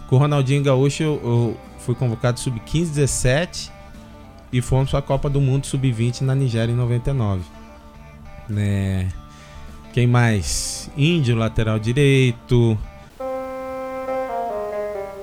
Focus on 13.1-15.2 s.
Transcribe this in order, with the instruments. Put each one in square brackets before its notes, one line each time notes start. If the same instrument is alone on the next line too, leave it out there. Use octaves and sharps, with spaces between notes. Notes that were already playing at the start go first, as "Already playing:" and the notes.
[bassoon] C4
C4
A#3
G#3
G#3
G3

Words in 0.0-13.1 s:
Com o Ronaldinho Gaúcho, eu, eu fui convocado sub-15, 17 e fomos para a Copa do Mundo sub-20 na Nigéria em 99. Né? Quem mais? Índio, lateral direito.